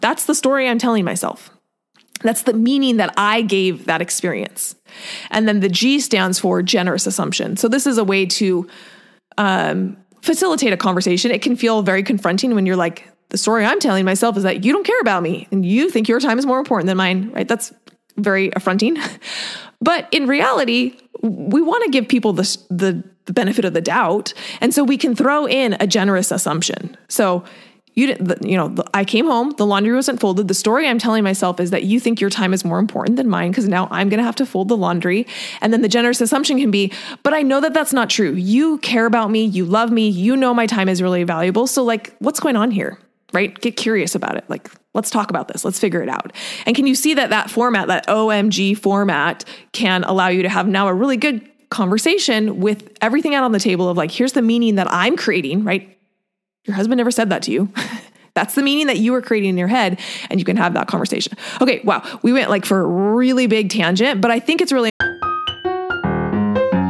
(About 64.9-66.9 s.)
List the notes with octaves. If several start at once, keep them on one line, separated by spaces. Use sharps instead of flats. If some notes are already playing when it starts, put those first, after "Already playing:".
G6
D#6
F#7
F#4
F6
D#1
G#2
C5
F#2